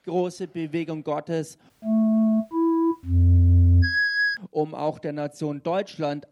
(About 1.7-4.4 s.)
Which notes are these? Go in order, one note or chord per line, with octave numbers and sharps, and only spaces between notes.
A3
E4
F2
G#6